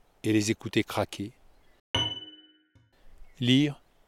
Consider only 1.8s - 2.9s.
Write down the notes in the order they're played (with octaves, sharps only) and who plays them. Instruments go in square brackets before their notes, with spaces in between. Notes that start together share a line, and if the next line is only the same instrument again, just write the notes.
[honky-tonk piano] F#7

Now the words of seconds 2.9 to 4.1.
lire